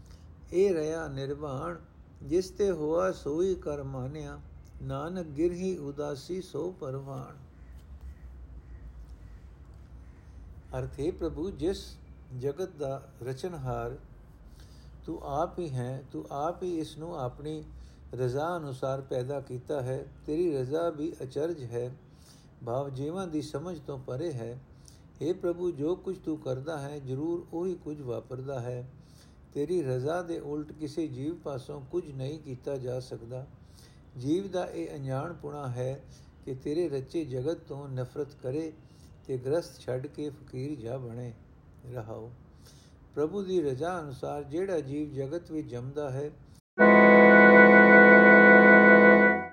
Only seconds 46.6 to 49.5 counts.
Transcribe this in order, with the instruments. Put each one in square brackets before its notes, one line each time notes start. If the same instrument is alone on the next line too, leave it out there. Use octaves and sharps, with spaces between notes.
[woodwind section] F2 E3 G#3 F#4 B4 F#5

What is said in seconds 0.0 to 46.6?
ਇਹ ਰਿਆ ਨਿਰਵਾਣ, ਜਿਸ ਤੇ ਹੋਆ ਸੋਈ ਕਰ ਮਾਨਿਆ, ਨਾਨਕ ਗਿਰਹੀ ਉਦਾਸੀ ਸੋ ਪਰਵਾਣ। ਅਰਥੇ ਪ੍ਰਭੂ, ਜਿਸ ਜਗਤ ਦਾ ਰਚਨਹਾਰ ਤੂੰ ਆਪ ਹੀ ਹੈ, ਤੂੰ ਆਪ ਹੀ ਇਸ ਨੂੰ ਆਪਣੀ ਰਜ਼ਾ ਅਨੁਸਾਰ ਪੈਦਾ ਕੀਤਾ ਹੈ, ਤੇਰੀ ਰਜ਼ਾ ਵੀ ਅਚਰਜ ਹੈ, ਭਾਵ ਜੀਵਾਂ ਦੀ ਸਮਝ ਤੋਂ ਪਰੇ ਹੈ। हे ਪ੍ਰਭੂ, ਜੋ ਕੁਝ ਤੂੰ ਕਰਦਾ ਹੈ, ਜ਼ਰੂਰ ਉਹੀ ਕੁਝ ਵਾਪਰਦਾ ਹੈ। ਤੇਰੀ ਰਜ਼ਾ ਦੇ ਉਲਟ ਕਿਸੇ ਜੀਵ ਪਾਸੋਂ ਕੁਝ ਨਹੀਂ ਕੀਤਾ ਜਾ ਸਕਦਾ। ਜੀਵ ਦਾ ਇਹ ਅਣਜਾਣਪੁਣਾ ਹੈ ਕਿ ਤੇਰੇ ਰਚੇ ਜਗਤ ਤੋਂ ਨਫ਼ਰਤ ਕਰੇ ਤੇ ਗ੍ਰਸਤ ਛੱਡ ਕੇ ਫਕੀਰ ਜਾ ਬਣੇ। ਰਹਾਓ। ਪ੍ਰਭੂ ਦੀ ਰਜ਼ਾ ਅਨੁਸਾਰ ਜਿਹੜਾ ਜੀਵ ਜਗਤ ਵਿੱਚ ਜੰਮਦਾ ਹੈ